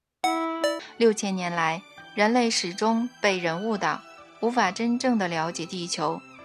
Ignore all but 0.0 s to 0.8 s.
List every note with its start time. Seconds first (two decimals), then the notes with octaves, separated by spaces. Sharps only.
0.24 E4 F#5
0.64 D5